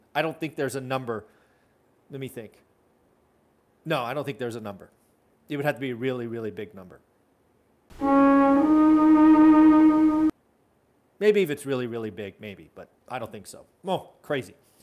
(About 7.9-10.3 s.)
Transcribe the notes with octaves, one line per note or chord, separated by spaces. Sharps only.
C#4
D#4